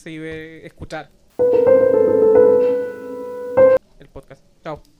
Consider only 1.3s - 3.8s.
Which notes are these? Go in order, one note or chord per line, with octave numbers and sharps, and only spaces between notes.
B4
A#4
C5
B4
A4
A4
A4
B4
C5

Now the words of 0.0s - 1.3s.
y escuchar